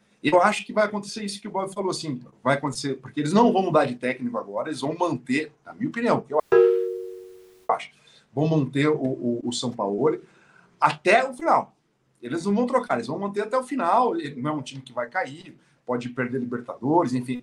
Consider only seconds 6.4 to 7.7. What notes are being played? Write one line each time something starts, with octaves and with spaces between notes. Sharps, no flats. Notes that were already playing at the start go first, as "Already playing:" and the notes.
F#4 G4 A#4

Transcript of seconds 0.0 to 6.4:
eu acho que vai acontecer isso que o Bob falou, assim, vai acontecer, porque eles não vão mudar de técnico agora, eles vão manter, na minha opinião, o que eu